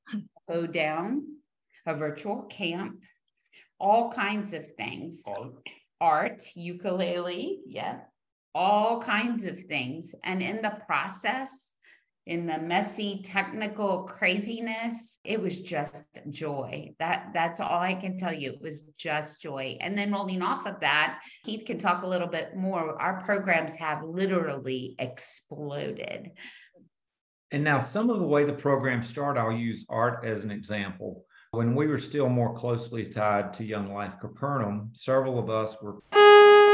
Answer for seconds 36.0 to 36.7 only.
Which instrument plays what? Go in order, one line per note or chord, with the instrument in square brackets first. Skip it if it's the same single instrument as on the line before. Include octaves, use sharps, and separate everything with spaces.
[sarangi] G#4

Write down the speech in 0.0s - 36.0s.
hoedown, a virtual camp, all kinds of things. Art, Art ukulele, yeah, all kinds of things. And in the process, in the messy technical craziness it was just joy. That that's all i can tell you. It was just joy. And then rolling off of that keith can talk a little bit more. Our programs have literally exploded. And now some of the way the program started i'll use art as an example. When we were still more closely tied to young life capernaum several of us were